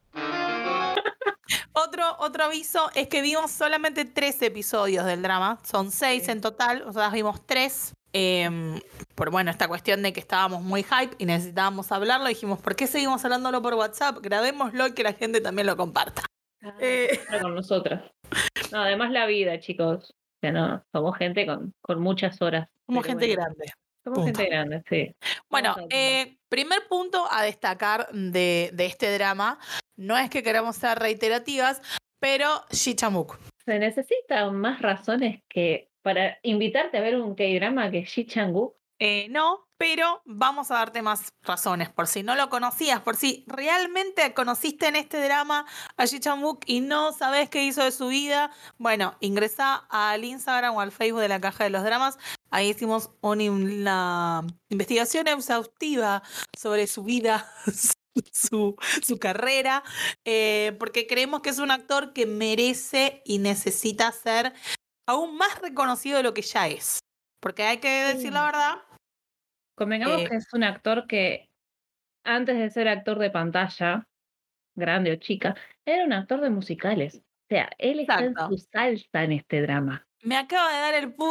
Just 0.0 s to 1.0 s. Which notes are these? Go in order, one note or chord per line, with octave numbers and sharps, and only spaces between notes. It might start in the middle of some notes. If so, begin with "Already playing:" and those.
D3 D#3
F4
A#3
F#3 C4
F#5 G#5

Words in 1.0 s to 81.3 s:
otro, otro aviso es que vimos solamente tres episodios del drama. Son seis Sí. en total, o sea, vimos tres. Em, por bueno, esta cuestión de que estábamos muy hype y necesitábamos hablarlo, dijimos, ¿por qué seguimos hablándolo por WhatsApp? Grabémoslo y que la gente también lo comparta. Eh. Está con nosotras. No, además la vida, chicos. O sea, no, somos gente con, con muchas horas. Pero gente bueno, grande. Somos Punto. gente grande, sí. Bueno, eh, primer punto a destacar de, de este drama, no es que queramos ser reiterativas, pero Shichamuk. Se necesitan más razones que para invitarte a ver un K-drama que Ji Chang-wook. Eh, no, pero vamos a darte más razones por si no lo conocías, por si realmente conociste en este drama a Ji y no sabes qué hizo de su vida. Bueno, ingresa al Instagram o al Facebook de la Caja de los Dramas. Ahí hicimos un- una investigación exhaustiva sobre su vida, su, su carrera, eh, porque creemos que es un actor que merece y necesita ser aún más reconocido de lo que ya es. Porque hay que decir la verdad, Convengamos Eh. que es un actor que antes de ser actor de pantalla, grande o chica, era un actor de musicales. O sea, él está en su salsa en este drama. me acaba de dar el,